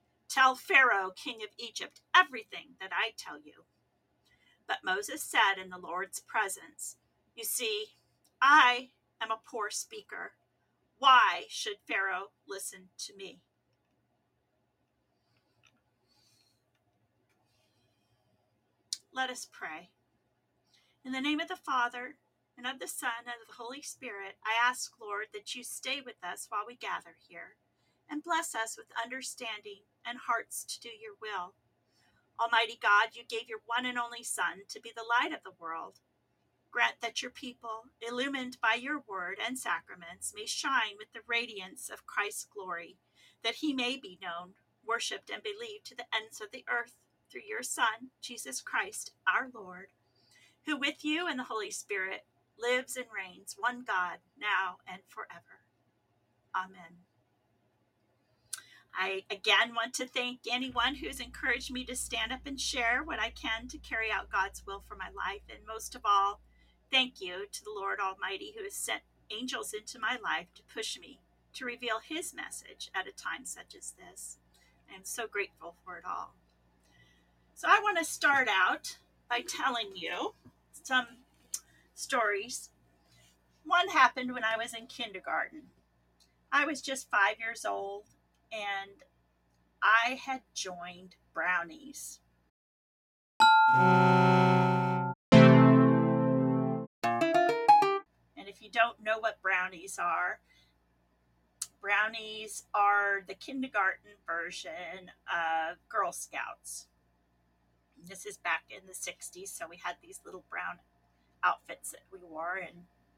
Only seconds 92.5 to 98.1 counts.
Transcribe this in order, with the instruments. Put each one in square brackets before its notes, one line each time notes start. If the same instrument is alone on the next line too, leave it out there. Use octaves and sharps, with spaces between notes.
[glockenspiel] A5 F6
[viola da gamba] C3 F#3
[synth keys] C3 E3 A3 C4
[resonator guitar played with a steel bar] A#2
E4
F4
A#4
G#5
G4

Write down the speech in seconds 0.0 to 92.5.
Tell Pharaoh, king of Egypt, everything that I tell you. But Moses said in the Lord's presence, you see, I am a poor speaker. Why should Pharaoh listen to me? Let us pray. In the name of the Father, and of the Son, and of the Holy Spirit, I ask, Lord, that you stay with us while we gather here, and bless us with understanding and hearts to do your will. Almighty God, you gave your one and only Son to be the light of the world Grant that your people, illumined by your word and sacraments, may shine with the radiance of Christ's glory, that he may be known, worshiped, and believed to the ends of the earth through your Son, Jesus Christ, our Lord, who with you and the Holy Spirit lives and reigns, one God, now and forever. Amen. I again want to thank anyone who's encouraged me to stand up and share what I can to carry out God's will for my life. And most of all, Thank you to the Lord Almighty who has sent angels into my life to push me to reveal his message at a time such as this. I am so grateful for it all. So, I want to start out by telling you some stories. One happened when I was in kindergarten. I was just five years old and I had joined brownies.